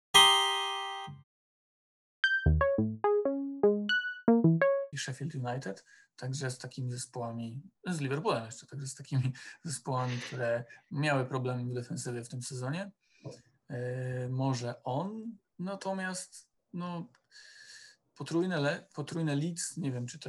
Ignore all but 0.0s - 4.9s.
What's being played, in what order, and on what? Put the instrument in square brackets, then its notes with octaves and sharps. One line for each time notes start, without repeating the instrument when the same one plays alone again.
[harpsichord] G4 G#5 A#5 C6 D#6
[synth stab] G6
D#2
C#5
A2
G#4
C#4
G#3
F#6
A#3
E3
C#5